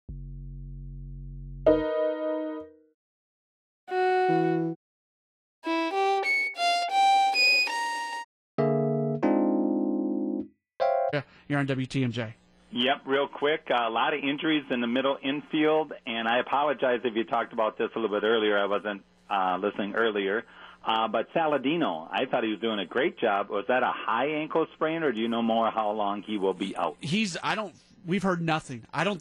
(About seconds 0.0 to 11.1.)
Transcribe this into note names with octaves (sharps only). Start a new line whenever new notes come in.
F#1
D#4 A#4 B4
F#4
E3
E4
G4
C#7
F5
G5
D#7
A#5
D3 A#3 G#4 E5
G#3 C4 D4 D#4 F4
C5 C#5 E5 F5 G5